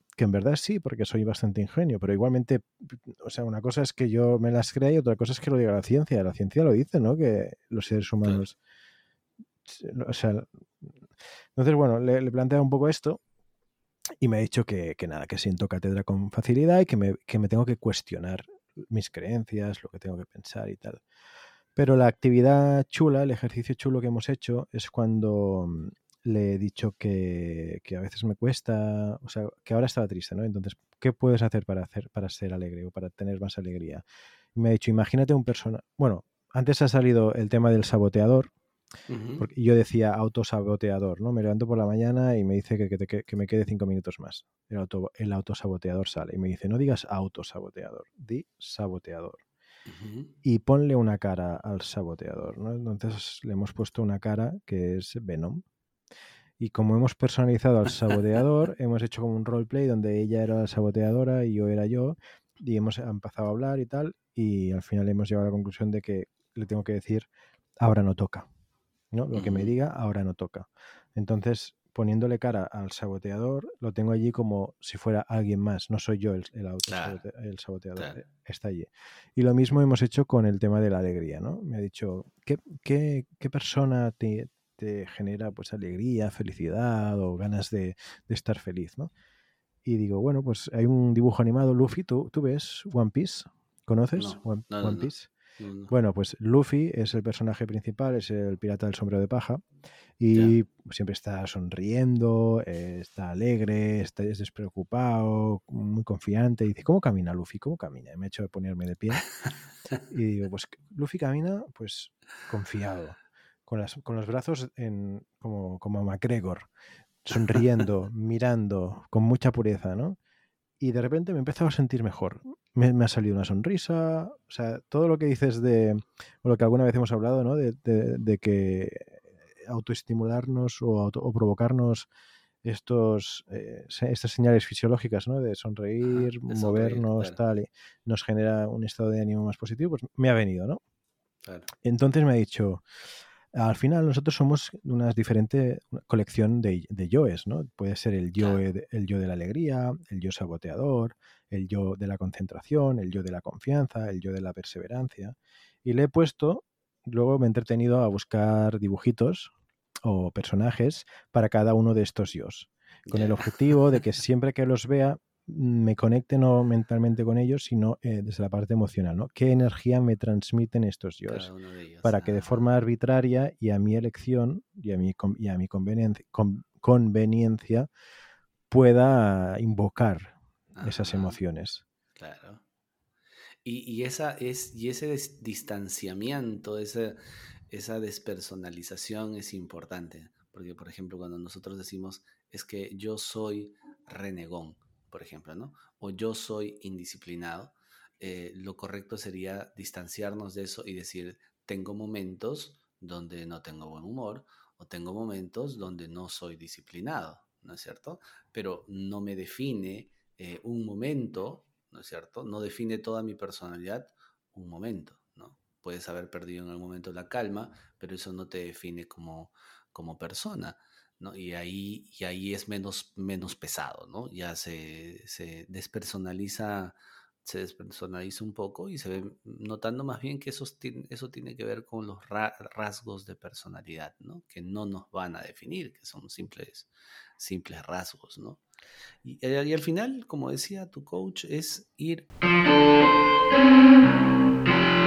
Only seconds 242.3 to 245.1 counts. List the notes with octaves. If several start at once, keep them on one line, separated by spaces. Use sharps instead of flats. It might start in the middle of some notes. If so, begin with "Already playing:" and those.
F3
D4 A4
C5
C4 C#4
C2
F3 G4